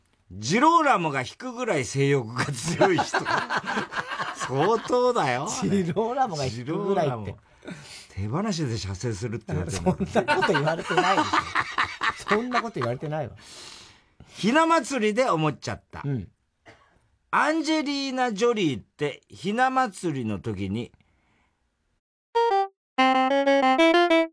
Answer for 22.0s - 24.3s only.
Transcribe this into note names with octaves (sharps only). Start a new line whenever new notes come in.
A#4
G4
C4
C4
C#4
C#4
C4
E4
F4
E4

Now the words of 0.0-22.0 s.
ジローラモが引くぐらい性欲が強い人。相当だよ。ジローラモが引くぐらいって。手放しで射精するって言われてる。そんなこと言われてないでしょ。そんなこと言われてないわ。ひな祭りで思っちゃった。うん、アンジェリーナ・ジョリーってひな祭りの時に、